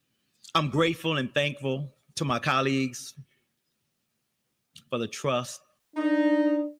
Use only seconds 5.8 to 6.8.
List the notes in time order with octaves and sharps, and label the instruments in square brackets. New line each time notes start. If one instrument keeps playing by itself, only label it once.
[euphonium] D4 [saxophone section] D#4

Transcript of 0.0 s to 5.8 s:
I'm grateful and thankful to my colleagues for the trust